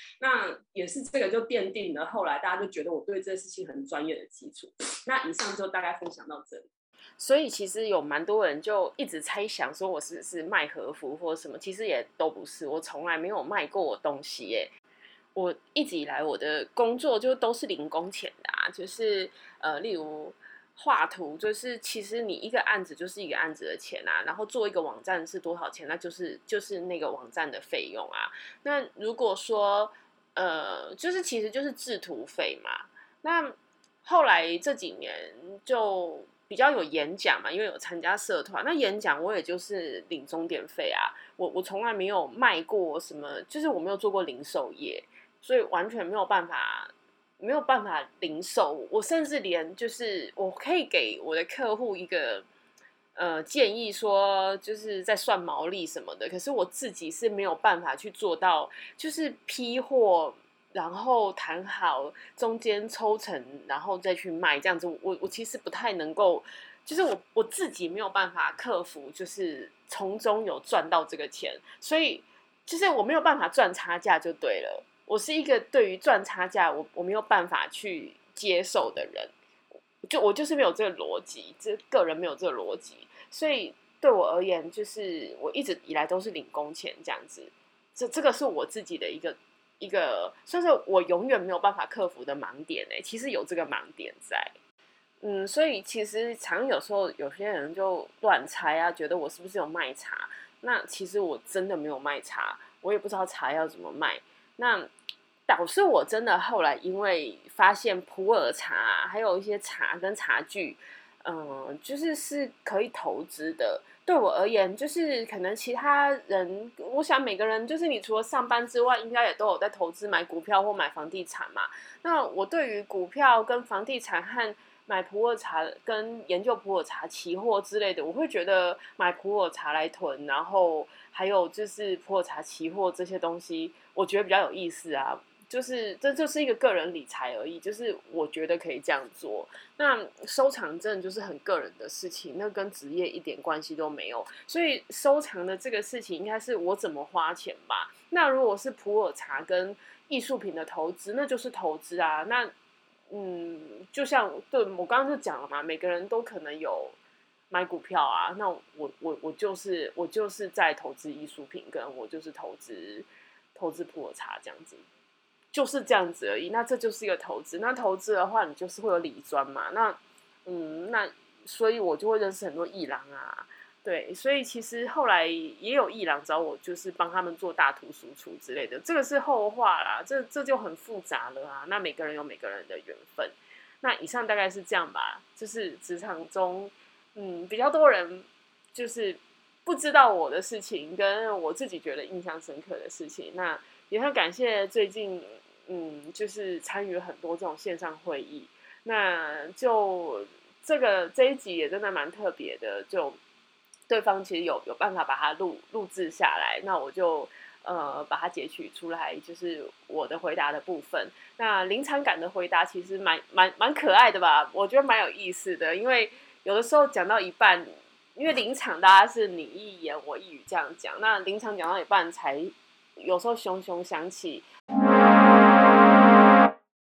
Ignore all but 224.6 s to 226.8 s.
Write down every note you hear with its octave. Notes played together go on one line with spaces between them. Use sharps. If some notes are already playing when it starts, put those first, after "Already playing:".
G#3 A#3 C4 C#4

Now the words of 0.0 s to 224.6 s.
那也是这个就奠定了后来大家就觉得我对这事情很专业的基础。那以上就大概分享到这里。所以其实有蛮多人就一直猜想说我是是卖和服或什么，其实也都不是，我从来没有卖过我东西耶。我一直以来我的工作就都是零工钱的啊，就是呃，例如画图，就是其实你一个案子就是一个案子的钱啊，然后做一个网站是多少钱，那就是就是那个网站的费用啊。那如果说呃，就是其实就是制图费嘛。那后来这几年就比较有演讲嘛，因为有参加社团，那演讲我也就是领钟点费啊。我我从来没有卖过什么，就是我没有做过零售业。所以完全没有办法，没有办法零售。我甚至连就是我可以给我的客户一个呃建议，说就是在算毛利什么的。可是我自己是没有办法去做到，就是批货，然后谈好中间抽成，然后再去卖这样子。我我其实不太能够，就是我我自己没有办法克服，就是从中有赚到这个钱。所以就是我没有办法赚差价就对了。我是一个对于赚差价我我没有办法去接受的人，就我就是没有这个逻辑，这个人没有这个逻辑，所以对我而言，就是我一直以来都是领工钱这样子，这这个是我自己的一个一个，算是我永远没有办法克服的盲点哎，其实有这个盲点在，嗯，所以其实常有时候有些人就乱猜啊，觉得我是不是有卖茶？那其实我真的没有卖茶，我也不知道茶要怎么卖，那。导致我真的后来因为发现普洱茶还有一些茶跟茶具，嗯，就是是可以投资的。对我而言，就是可能其他人，我想每个人就是你除了上班之外，应该也都有在投资买股票或买房地产嘛。那我对于股票跟房地产和买普洱茶跟研究普洱茶期货之类的，我会觉得买普洱茶来囤，然后还有就是普洱茶期货这些东西，我觉得比较有意思啊。就是这就是一个个人理财而已，就是我觉得可以这样做。那收藏证就是很个人的事情，那跟职业一点关系都没有。所以收藏的这个事情应该是我怎么花钱吧。那如果是普洱茶跟艺术品的投资，那就是投资啊。那嗯，就像对我刚刚就讲了嘛，每个人都可能有买股票啊。那我我我就是我就是在投资艺术品，跟我就是投资投资普洱茶这样子。就是这样子而已，那这就是一个投资。那投资的话，你就是会有理专嘛。那，嗯，那所以我就会认识很多艺廊啊。对，所以其实后来也有艺廊找我，就是帮他们做大图输出之类的。这个是后话啦，这这就很复杂了啊。那每个人有每个人的缘分。那以上大概是这样吧，就是职场中，嗯，比较多人就是不知道我的事情，跟我自己觉得印象深刻的事情。那也很感谢最近。嗯，就是参与很多这种线上会议，那就这个这一集也真的蛮特别的，就对方其实有有办法把它录录制下来，那我就呃把它截取出来，就是我的回答的部分。那临场感的回答其实蛮蛮蛮可爱的吧？我觉得蛮有意思的，因为有的时候讲到一半，因为临场大家是你一言我一语这样讲，那临场讲到一半才有时候熊熊想起，